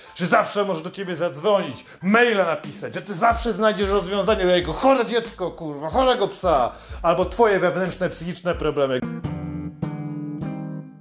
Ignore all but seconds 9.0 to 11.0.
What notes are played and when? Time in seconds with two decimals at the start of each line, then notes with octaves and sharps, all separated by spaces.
9.02 E3 A#3
9.24 E2 G2 D3 F3
9.82 D3 E3 G#3
10.41 D#3 G3 A3 C4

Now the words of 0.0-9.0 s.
Że zawsze może do ciebie zadzwonić, maila napisać, że ty zawsze znajdziesz rozwiązanie dla jego chore dziecko, kurwa, chorego psa. Albo twoje wewnętrzne psychiczne problemy.